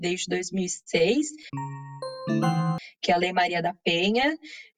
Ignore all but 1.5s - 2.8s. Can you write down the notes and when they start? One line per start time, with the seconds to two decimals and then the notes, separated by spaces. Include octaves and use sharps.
1.53 C#3 A#5
2.02 C5
2.27 D3 A3 E4
2.42 D#3 E3 C5 F#5 G5 C6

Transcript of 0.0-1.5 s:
desde 2006,